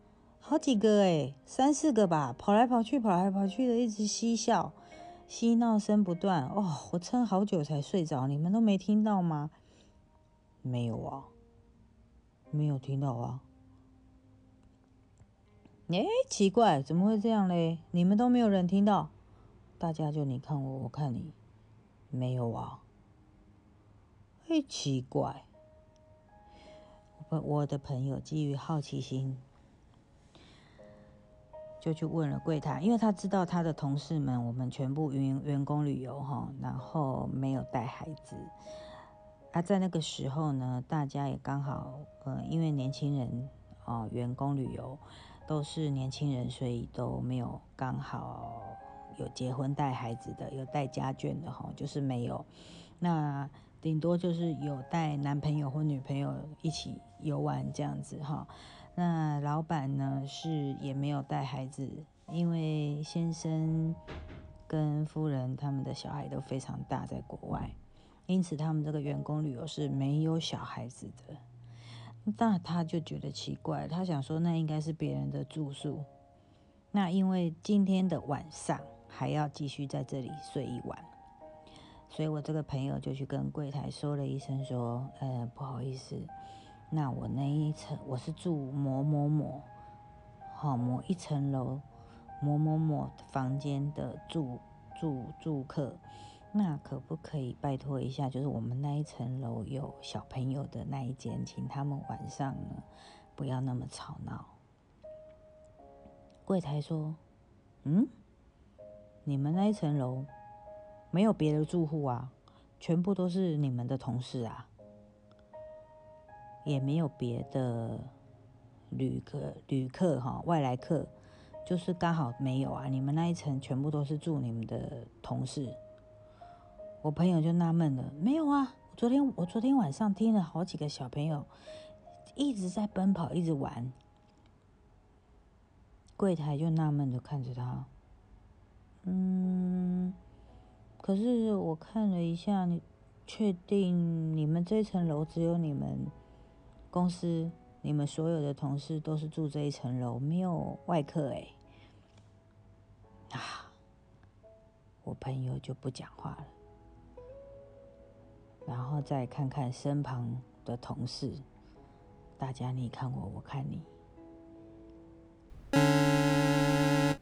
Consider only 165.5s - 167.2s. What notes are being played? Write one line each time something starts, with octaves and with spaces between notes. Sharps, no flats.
D3 C#4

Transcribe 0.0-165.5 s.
好几个哎，三四个吧，跑来跑去，跑来跑去的，一直嬉笑，嬉闹声不断。哦，我撑好久才睡着，你们都没听到吗？没有啊。没有听到啊！哎，奇怪，怎么会这样嘞？你们都没有人听到，大家就你看我，我看你，没有啊！哎，奇怪，我我的朋友基于好奇心，就去问了柜台，因为他知道他的同事们，我们全部员员工旅游哈，然后没有带孩子。啊，在那个时候呢，大家也刚好，呃，因为年轻人哦，员工旅游都是年轻人，所以都没有刚好有结婚带孩子的，有带家眷的哈，就是没有。那顶多就是有带男朋友或女朋友一起游玩这样子哈。那老板呢是也没有带孩子，因为先生跟夫人他们的小孩都非常大，在国外。因此，他们这个员工旅游是没有小孩子的。那他就觉得奇怪，他想说，那应该是别人的住宿。那因为今天的晚上还要继续在这里睡一晚，所以我这个朋友就去跟柜台说了一声，说：“呃，不好意思，那我那一层我是住某某某，好某一层楼某某某房间的住住住客。”那可不可以拜托一下？就是我们那一层楼有小朋友的那一间，请他们晚上呢不要那么吵闹。柜台说：“嗯，你们那一层楼没有别的住户啊，全部都是你们的同事啊，也没有别的旅客旅客哈，外来客，就是刚好没有啊。你们那一层全部都是住你们的同事。”我朋友就纳闷了，没有啊，昨天我昨天晚上听了好几个小朋友一直在奔跑，一直玩。柜台就纳闷的看着他，嗯，可是我看了一下，你确定你们这层楼只有你们公司，你们所有的同事都是住这一层楼，没有外客哎？啊，我朋友就不讲话了。然后再看看身旁的同事，大家你看我，我看你，